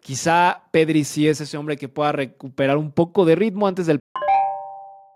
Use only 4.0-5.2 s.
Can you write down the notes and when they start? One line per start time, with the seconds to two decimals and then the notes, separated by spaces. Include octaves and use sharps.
4.16 C6
4.22 D5
4.28 G5
4.34 A#5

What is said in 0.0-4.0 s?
Quizá Pedri sí es ese hombre que pueda recuperar un poco de ritmo antes del